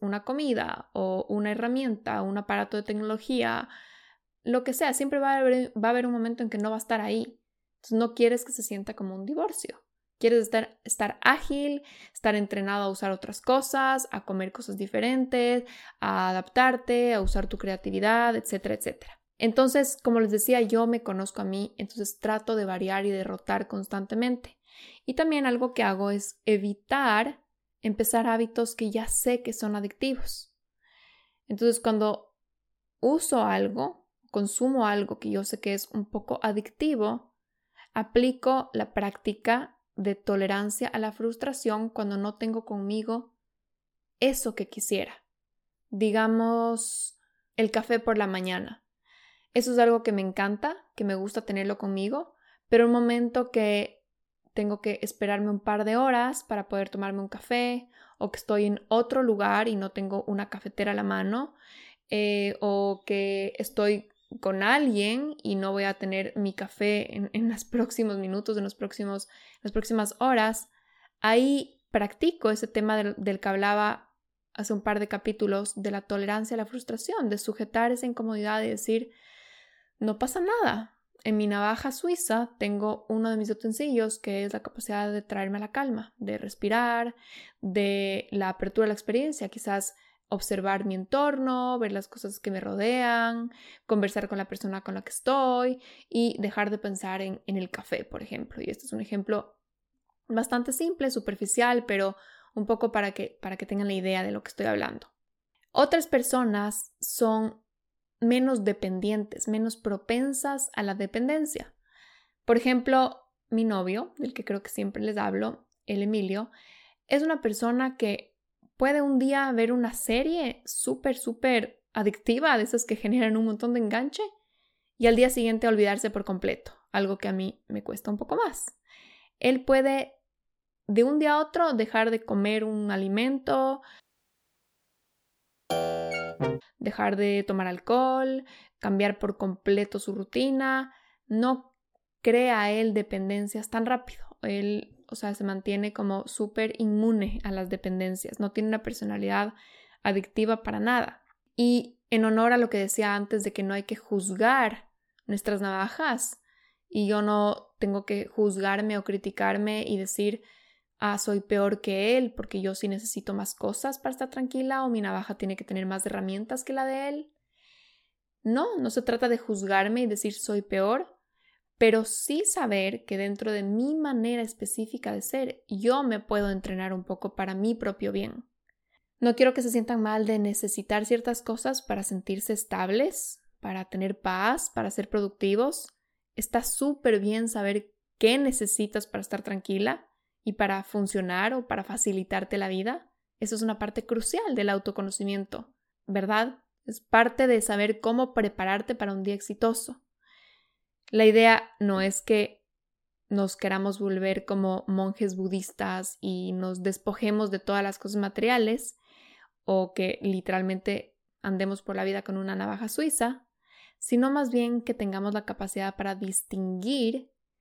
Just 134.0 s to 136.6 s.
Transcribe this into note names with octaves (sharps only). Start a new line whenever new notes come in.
E2 G5
F6 C#7
D2 C3 A#4